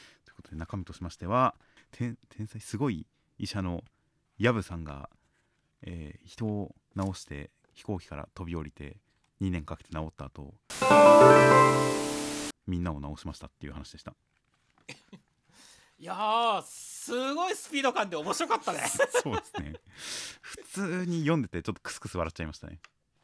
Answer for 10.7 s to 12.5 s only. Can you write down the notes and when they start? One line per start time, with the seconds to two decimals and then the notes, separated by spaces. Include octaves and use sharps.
10.82 C4
10.90 A3 D4
11.06 E4
11.20 C3 A4
11.30 G5
11.36 E5
11.51 C4 C5